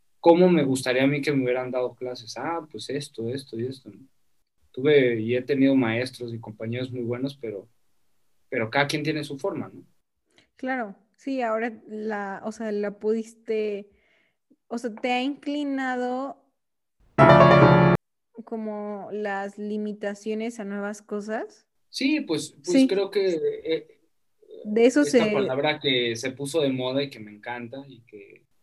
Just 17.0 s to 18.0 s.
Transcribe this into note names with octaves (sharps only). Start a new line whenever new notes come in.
D2 C#3 F3 E5
D5
C#5
D5
D2 C#3 F3